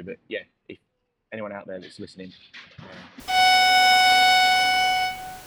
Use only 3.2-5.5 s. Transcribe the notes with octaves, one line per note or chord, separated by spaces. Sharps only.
F#5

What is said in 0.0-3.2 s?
But yeah, if anyone out there that's listening, uh,